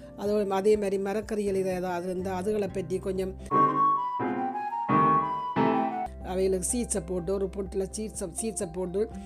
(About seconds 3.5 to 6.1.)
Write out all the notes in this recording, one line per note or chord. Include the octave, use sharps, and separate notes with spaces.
D3 G3 C4 D#4 C#6
C6
C#6
B5
B2 G#3 C4 F4
G5
G#5
A#5
D2 C3 D#3 G3 C#6
B5
C3 E3 A3 A#5
G5
F#5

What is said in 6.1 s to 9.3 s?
அவைகளுக்கு சீட்ஸை போட்டு ஒரு பொட்டில் சீட்ஸை சீட்ஸை போட்டு